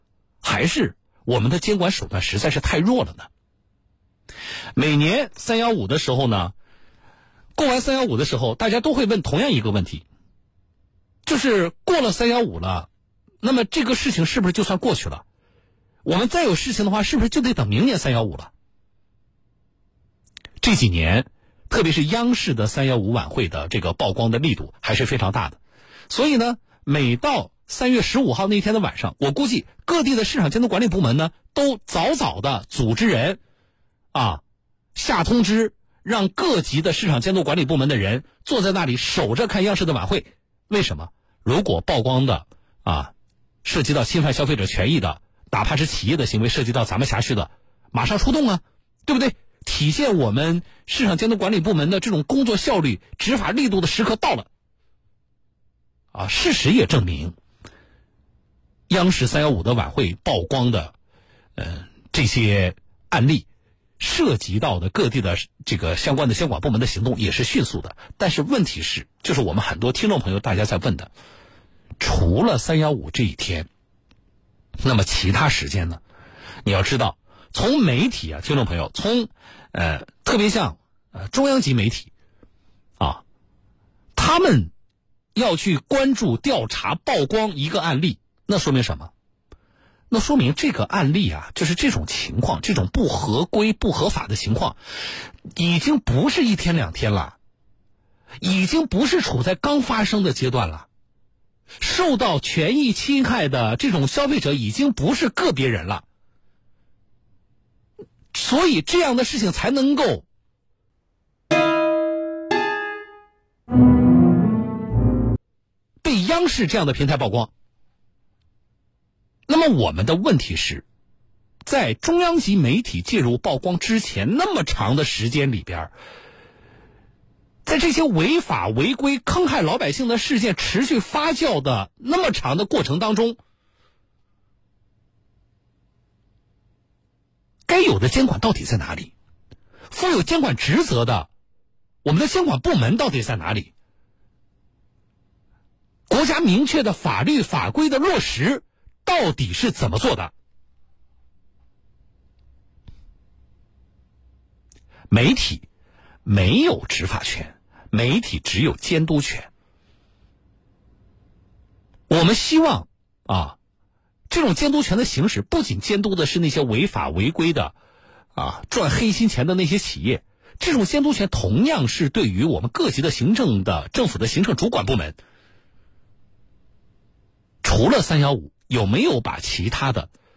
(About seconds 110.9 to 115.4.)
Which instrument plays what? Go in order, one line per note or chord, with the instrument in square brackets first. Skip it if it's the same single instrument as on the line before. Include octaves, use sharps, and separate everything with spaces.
[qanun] E4 D#5 F5
G#4 A5
[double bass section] D2 B2 D#3 G3 B3
F#2 B2 D#3 F3
A3
A1 G#2 B2 D3